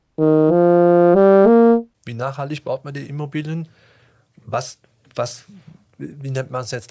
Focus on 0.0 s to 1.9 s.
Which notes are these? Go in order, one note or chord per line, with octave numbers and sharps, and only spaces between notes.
D#3
F3
G3
A#3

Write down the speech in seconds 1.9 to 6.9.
Wie nachhaltig baut man die Immobilien? Was, was, wie nennt man es jetzt?